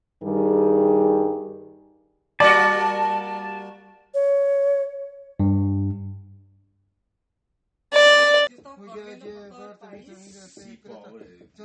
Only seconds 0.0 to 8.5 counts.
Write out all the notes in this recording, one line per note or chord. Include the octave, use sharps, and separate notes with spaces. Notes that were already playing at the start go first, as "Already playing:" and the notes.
G2 D#3 G3 G#4
G3 A#3 F#4 D5 A5
C#5
G2
D5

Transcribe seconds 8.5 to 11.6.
Yo estaba Voy a corriendo por todo el llevarte mi país. familia Sí, pobre.